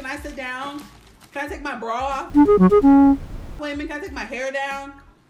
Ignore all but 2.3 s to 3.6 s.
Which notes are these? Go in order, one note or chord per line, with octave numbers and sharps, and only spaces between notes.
D4
G#4
F#3
G#4
C#4